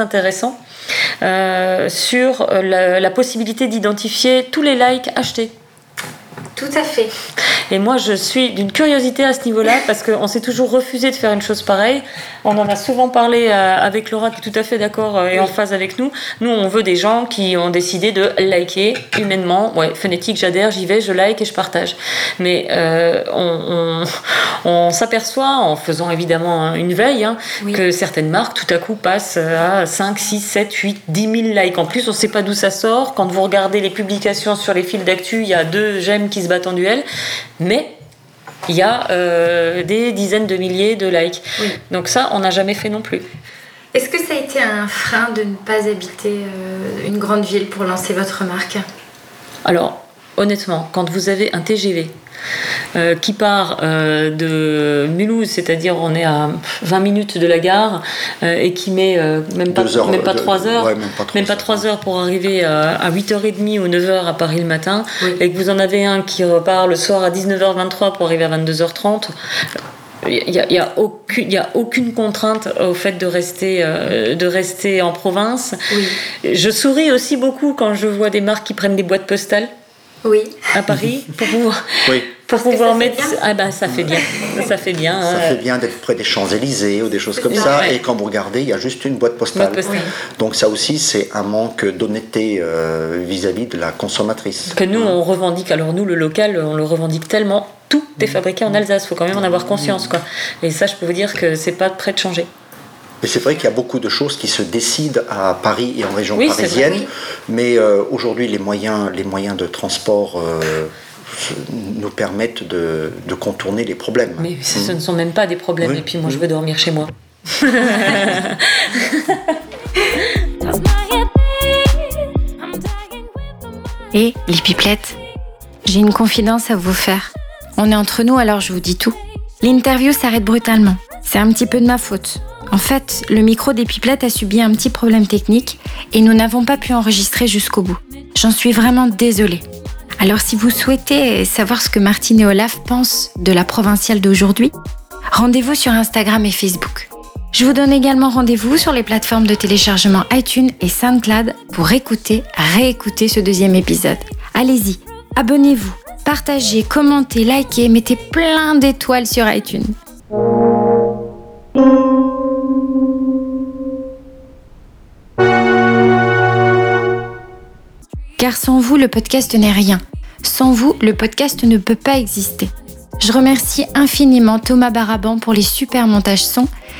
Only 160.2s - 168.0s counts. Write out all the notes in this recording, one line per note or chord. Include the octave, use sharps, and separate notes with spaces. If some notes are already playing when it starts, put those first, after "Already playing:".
A#2 G#3 A#3
C4 C#4 C5
A#2 F#4 F#5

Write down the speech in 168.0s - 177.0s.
Car sans vous, le podcast n'est rien. Sans vous, le podcast ne peut pas exister. Je remercie infiniment Thomas Baraban pour les super montages son